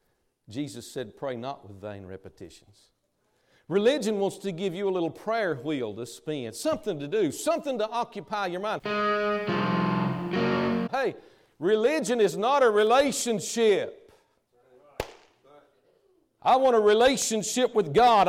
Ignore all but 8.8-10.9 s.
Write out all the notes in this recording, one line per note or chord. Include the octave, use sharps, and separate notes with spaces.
G#3
C2 F3
F#3 A#3